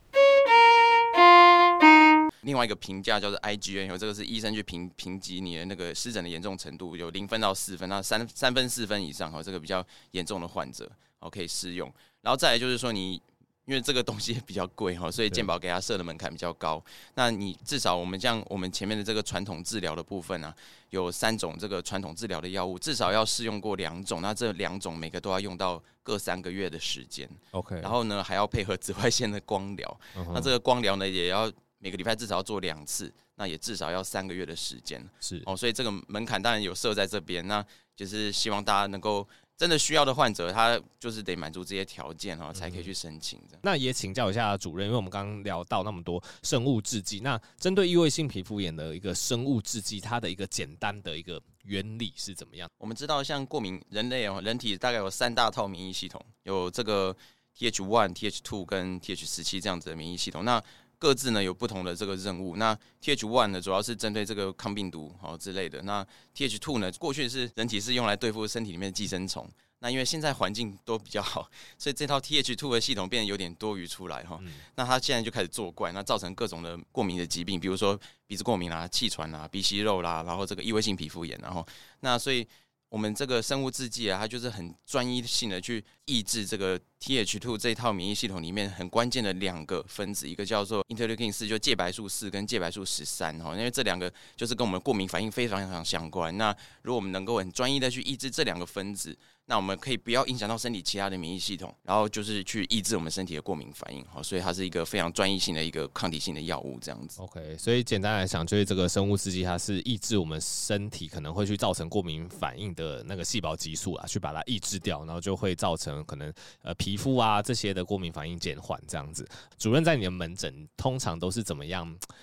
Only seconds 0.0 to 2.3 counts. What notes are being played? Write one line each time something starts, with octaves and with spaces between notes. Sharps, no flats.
C#5
A#4
F4
D#4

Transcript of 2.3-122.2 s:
另外一个评价叫做 IGN，有这个是医生去评评级你的那个湿疹的严重程度，有零分到四分，那三三分四分以上哈，这个比较严重的患者 哦可以适用。然后再来就是说你。因为这个东西比较贵哈，所以健保给他设的门槛比较高。那你至少我们像我们前面的这个传统治疗的部分啊，有三种这个传统治疗的药物，至少要试用过两种。那这两种每个都要用到各三个月的时间。OK，然后呢还要配合紫外线的光疗。那这个光疗呢也要每个礼拜至少要做两次，那也至少要三个月的时间。是哦，所以这个门槛当然有设在这边，那就是希望大家能够。真的需要的患者，他就是得满足这些条件哈，才可以去申请。那也请教一下主任，因为我们刚刚聊到那么多生物制剂，那针对异位性皮肤炎的一个生物制剂，它的一个简单的一个原理是怎么样？我们知道，像过敏人类哦，人体大概有三大套免疫系统，有这个 Th one、Th two 跟 Th 十七这样子的免疫系统。那各自呢有不同的这个任务。那 Th one 呢主要是针对这个抗病毒好之类的。那 Th two 呢过去是人体是用来对付身体里面的寄生虫。那因为现在环境都比较好， 所以这套 Th two 的系统变得有点多余出来哈。那它现在就开始作怪，那造成各种的过敏的疾病，比如说鼻子过敏啦、气喘啦、鼻息肉啦，然后这个异位性皮肤炎，然后那所以。我们这个生物制剂啊，它就是很专一性的去抑制这个 Th2 这一套免疫系统里面很关键的两个分子，一个叫做 interleukin 四，就介白素四跟介白素十三哈，因为这两个就是跟我们过敏反应非常非常相关。那如果我们能够很专一的去抑制这两个分子，那我们可以不要影响到身体其他的免疫系统，然后就是去抑制我们身体的过敏反应，哈，所以它是一个非常专一性的一个抗体性的药物，这样子。OK，所以简单来讲，就是这个生物制剂它是抑制我们身体可能会去造成过敏反应的那个细胞激素啊，去把它抑制掉，然后就会造成可能呃皮肤啊这些的过敏反应减缓这样子。主任在你的门诊通常都是怎么样